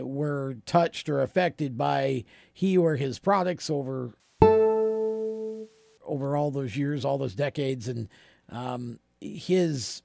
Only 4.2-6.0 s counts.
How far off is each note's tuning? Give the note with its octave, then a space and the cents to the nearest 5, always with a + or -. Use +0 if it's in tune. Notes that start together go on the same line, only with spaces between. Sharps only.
A3 -20 A4 +0 A5 -5